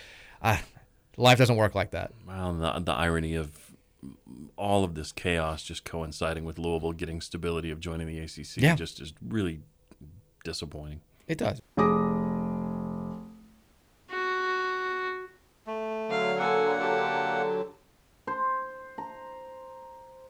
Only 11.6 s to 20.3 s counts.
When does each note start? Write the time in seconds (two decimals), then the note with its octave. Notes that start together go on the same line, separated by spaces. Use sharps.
11.77 F1 G#4 D6 D#6 A#6
14.11 F#4
15.67 A3
16.10 D3 F#3 F5
16.39 A#3 A4 F#5 G#5
16.80 G4 A5
18.27 C5
18.98 A#5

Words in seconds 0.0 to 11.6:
uh, life doesn't work like that. Well, the, the irony of all of this chaos just coinciding with Louisville getting stability of joining the ACC Yeah. just is really disappointing. It does.